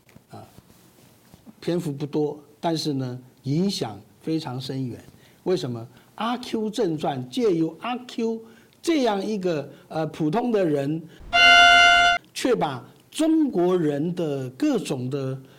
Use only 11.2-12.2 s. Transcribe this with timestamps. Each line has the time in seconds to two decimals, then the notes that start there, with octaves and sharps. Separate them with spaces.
11.33 F5 F#6